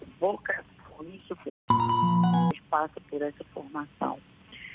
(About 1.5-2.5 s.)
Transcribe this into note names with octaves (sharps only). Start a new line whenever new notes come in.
A#2 B5
A#5
B5
F3
F#5
B3 G#5